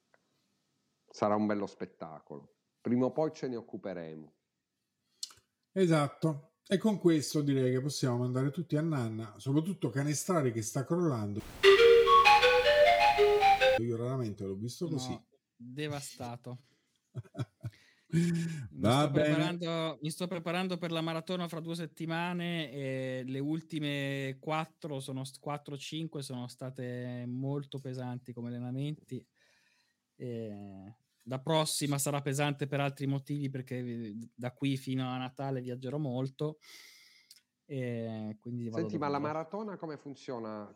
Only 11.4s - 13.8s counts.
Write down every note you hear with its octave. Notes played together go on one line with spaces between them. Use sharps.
G4
A#4
C#6
G#5
B4
D5
F5
G#5
G#4
G5
C5